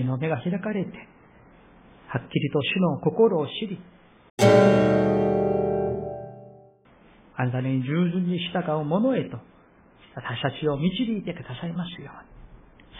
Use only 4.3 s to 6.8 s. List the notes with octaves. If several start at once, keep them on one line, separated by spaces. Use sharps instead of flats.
D#2 B2 G3 A3 G4 G#4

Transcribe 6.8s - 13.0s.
あなたに従順に従う者へと、私たちを導いてくださいますように。